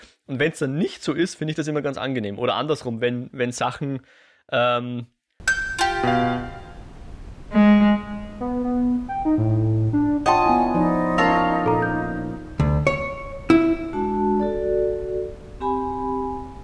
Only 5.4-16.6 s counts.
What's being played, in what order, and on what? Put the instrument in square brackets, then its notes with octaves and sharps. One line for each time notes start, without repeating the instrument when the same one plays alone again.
[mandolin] G6
F4 G4
[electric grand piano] B2 F5
[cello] G#3
[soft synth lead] B3
B3
G5
D#4
A2
D4
[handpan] F4 C#5 [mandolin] D#5 A5 [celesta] F#5 G5 C6
[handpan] B3 D4 E4 [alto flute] G#5
[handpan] F3 D5 [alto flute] D#4
[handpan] C#4 A#4 F5 [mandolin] F4 C#5 A5 [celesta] E6 A#6
[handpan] A#2 [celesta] A4 A#5
[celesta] G6
[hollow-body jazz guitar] D2
C#5
E4
[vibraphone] G#3 D4 F#4 A5
F#4 A4 D5
C4 G4 G#5 B5